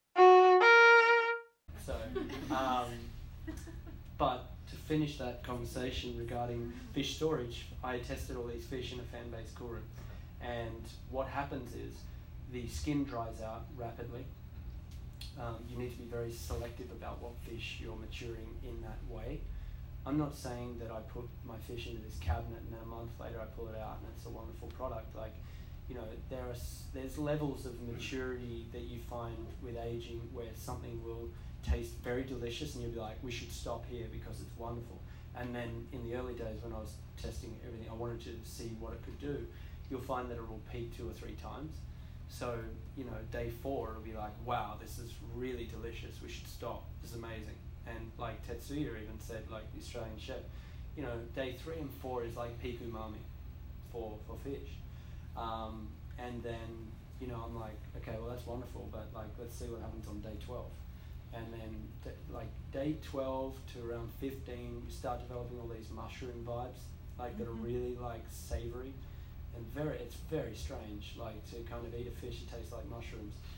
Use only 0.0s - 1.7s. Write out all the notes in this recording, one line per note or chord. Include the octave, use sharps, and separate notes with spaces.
F#4
A#4